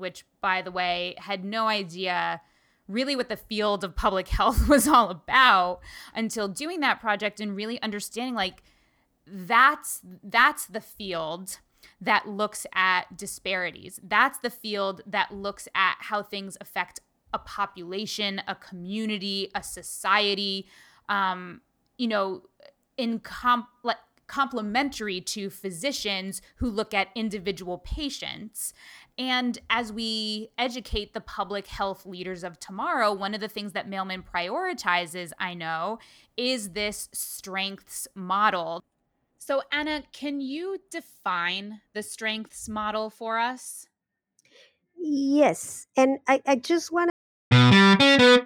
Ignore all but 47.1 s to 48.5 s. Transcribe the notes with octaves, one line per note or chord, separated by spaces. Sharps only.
B2
G3
C#4
B3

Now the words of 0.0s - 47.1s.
which, by the way, had no idea really what the field of public health was all about until doing that project and really understanding like that's that's the field that looks at disparities. That's the field that looks at how things affect a population, a community, a society, um, you know, in like, complementary to physicians who look at individual patients. And as we educate the public health leaders of tomorrow, one of the things that Mailman prioritizes, I know, is this strengths model. So, Anna, can you define the strengths model for us? Yes. And I, I just want